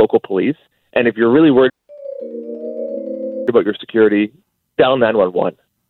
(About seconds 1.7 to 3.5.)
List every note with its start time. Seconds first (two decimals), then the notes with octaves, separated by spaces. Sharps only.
1.89 D5
1.98 C#5
2.05 C5
2.12 B4
2.20 A#3 D#4 F#4 A#4
2.31 A#4
2.43 D5
2.55 D#5
2.61 B4
2.65 C5
2.77 C#5
2.88 A3 C4 E4 B4
2.98 C5
3.06 B4
3.14 C5
3.23 B4
3.32 C5